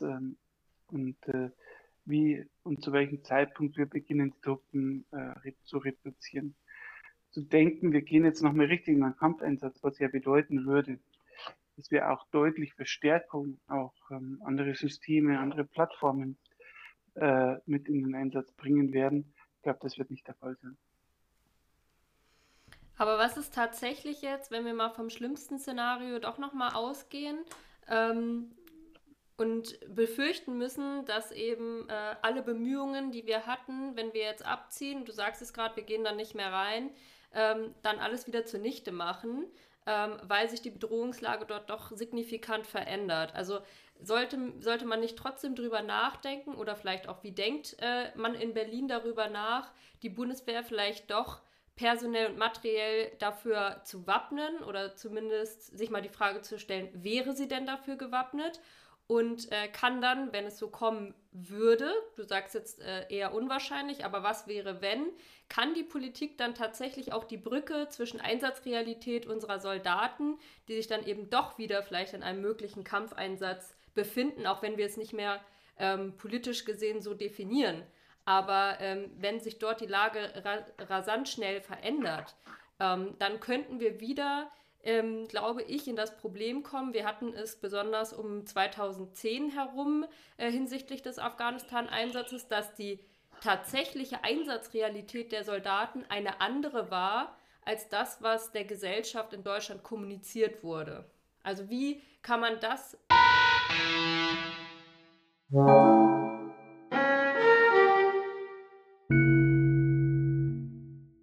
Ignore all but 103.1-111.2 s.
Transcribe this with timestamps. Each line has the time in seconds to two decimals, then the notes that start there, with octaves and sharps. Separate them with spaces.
103.11 A#4 B4 A#5 B5
103.70 E3
105.50 C#3
105.67 A3 G5
105.82 E4
106.92 C#4
107.37 A#4
107.73 G4
109.09 A1 C#3 A#3 E4 F#6 C#7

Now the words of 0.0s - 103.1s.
ähm, und äh, wie und zu welchem Zeitpunkt wir beginnen, die Truppen äh, zu reduzieren. Zu denken, wir gehen jetzt nochmal richtig in einen Kampfeinsatz, was ja bedeuten würde, dass wir auch deutlich Verstärkung, auch ähm, andere Systeme, andere Plattformen äh, mit in den Einsatz bringen werden. Ich glaube, das wird nicht der Fall sein. Aber was ist tatsächlich jetzt, wenn wir mal vom schlimmsten Szenario doch nochmal ausgehen? Ähm, und befürchten müssen, dass eben äh, alle Bemühungen, die wir hatten, wenn wir jetzt abziehen, du sagst es gerade, wir gehen dann nicht mehr rein, ähm, dann alles wieder zunichte machen, ähm, weil sich die Bedrohungslage dort doch signifikant verändert. Also sollte, sollte man nicht trotzdem drüber nachdenken oder vielleicht auch, wie denkt äh, man in Berlin darüber nach, die Bundeswehr vielleicht doch personell und materiell dafür zu wappnen oder zumindest sich mal die Frage zu stellen, wäre sie denn dafür gewappnet? Und äh, kann dann, wenn es so kommen würde, du sagst jetzt äh, eher unwahrscheinlich, aber was wäre, wenn, kann die Politik dann tatsächlich auch die Brücke zwischen Einsatzrealität unserer Soldaten, die sich dann eben doch wieder vielleicht in einem möglichen Kampfeinsatz befinden, auch wenn wir es nicht mehr ähm, politisch gesehen so definieren. Aber ähm, wenn sich dort die Lage ra rasant schnell verändert, ähm, dann könnten wir wieder ähm, glaube ich, in das Problem kommen. Wir hatten es besonders um 2010 herum äh, hinsichtlich des Afghanistan-Einsatzes, dass die tatsächliche Einsatzrealität der Soldaten eine andere war als das, was der Gesellschaft in Deutschland kommuniziert wurde. Also wie kann man das,